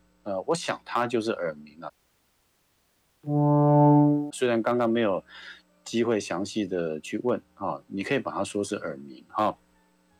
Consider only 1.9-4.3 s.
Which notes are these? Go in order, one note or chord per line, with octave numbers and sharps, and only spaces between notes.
D3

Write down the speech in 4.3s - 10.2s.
虽然刚刚没有机会详细的去问啊，你可以把它说是耳鸣哈。